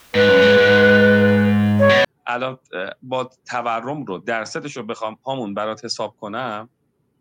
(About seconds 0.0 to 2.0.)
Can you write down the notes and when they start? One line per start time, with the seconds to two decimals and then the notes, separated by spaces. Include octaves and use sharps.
0.14 G#2 B4
0.28 F#2
0.42 G#2
0.58 G#2
1.79 C#5
1.89 B2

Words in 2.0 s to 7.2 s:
الان با تورم رو درصدش رو بخوام همون برات حساب کنم